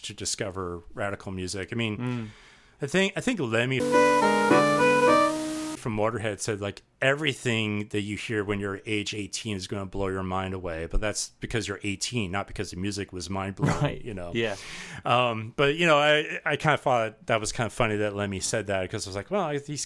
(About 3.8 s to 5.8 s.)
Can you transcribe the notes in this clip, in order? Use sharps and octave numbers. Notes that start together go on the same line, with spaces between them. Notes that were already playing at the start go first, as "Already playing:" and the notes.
Already playing: D3 B3
D4 B4
G#3 A#4
D3 F#4 B4 D5
B3 B4
B4
D#4 D5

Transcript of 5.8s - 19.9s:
from Motorhead said like everything that you hear when you're age 18 is going to blow your mind away, but that's because you're 18, not because the music was mind blowing. Right. You know. Yeah. Um, but you know, I I kind of thought that was kind of funny that Lemmy said that because I was like, well, he's